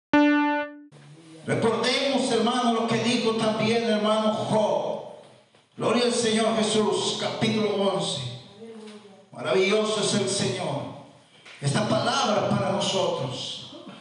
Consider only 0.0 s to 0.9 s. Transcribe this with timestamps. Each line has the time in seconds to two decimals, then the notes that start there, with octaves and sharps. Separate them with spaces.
0.13 D4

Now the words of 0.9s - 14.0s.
Recordemos, hermano, lo que dijo también, hermano Job. Gloria al Señor Jesús, capítulo 11. Maravilloso es el Señor. Esta palabra para nosotros.